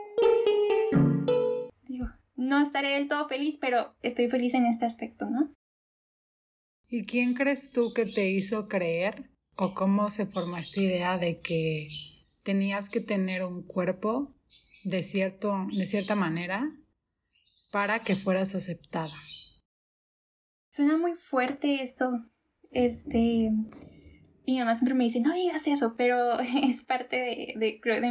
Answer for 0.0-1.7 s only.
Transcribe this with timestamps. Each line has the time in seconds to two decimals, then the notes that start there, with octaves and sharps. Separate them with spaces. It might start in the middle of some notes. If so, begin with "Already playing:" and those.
Already playing: G#4
0.18 A#4
0.22 G4 A4
0.46 G#4
0.70 G4 A4
0.92 D3 F3 A#3 C#4
1.28 A4 B4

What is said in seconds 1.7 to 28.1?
Digo, no estaré del todo feliz, pero estoy feliz en este aspecto, ¿no? ¿Y quién crees tú que te hizo creer o cómo se formó esta idea de que tenías que tener un cuerpo de, cierto, de cierta manera para que fueras aceptada? Suena muy fuerte esto. Este. Mi mamá siempre me dice, no digas eso, pero es parte de, de, creo, de